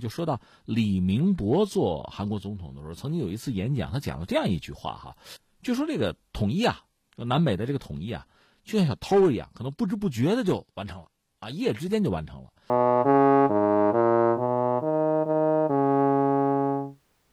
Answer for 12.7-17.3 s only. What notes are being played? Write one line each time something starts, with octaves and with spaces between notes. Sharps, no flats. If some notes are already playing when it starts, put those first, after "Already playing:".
Already playing: B2
C#3
G#2
A#2
B2
D#3
D#3
C#3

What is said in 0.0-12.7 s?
就说到李明博做韩国总统的时候，曾经有一次演讲，他讲了这样一句话哈，就说这个统一啊，南北的这个统一啊，就像小偷一样，可能不知不觉的就完成了啊，一夜之间就完成了。